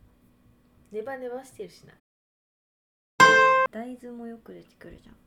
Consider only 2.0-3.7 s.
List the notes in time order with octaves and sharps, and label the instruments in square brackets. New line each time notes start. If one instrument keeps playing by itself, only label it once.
[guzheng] C5